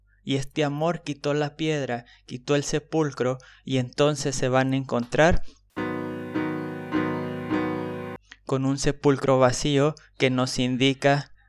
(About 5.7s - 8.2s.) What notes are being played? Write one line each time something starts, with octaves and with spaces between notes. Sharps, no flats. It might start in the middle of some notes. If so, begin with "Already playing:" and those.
G#2 D#3 F#3 B3
G#2 D#3 F#3 B3
G#2 D#3 F#3 B3
G#2 D#3 F#3 B3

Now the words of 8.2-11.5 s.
con un sepulcro vacío que nos indica